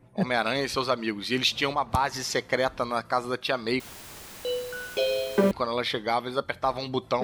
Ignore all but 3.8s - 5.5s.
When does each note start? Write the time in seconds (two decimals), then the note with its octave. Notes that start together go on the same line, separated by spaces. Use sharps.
4.45 B4
4.73 F#6
4.97 G#4 C5 E5
5.38 G3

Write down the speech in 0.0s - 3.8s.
Homem-Aranha e seus amigos. E eles tinham uma base secreta na casa da tia May.